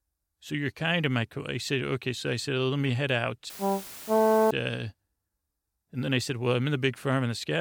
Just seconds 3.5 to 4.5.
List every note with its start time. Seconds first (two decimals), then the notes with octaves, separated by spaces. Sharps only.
3.61 G3
4.10 A3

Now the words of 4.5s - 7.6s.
Uh, and then I said, well, I'm in the big farm in the sky.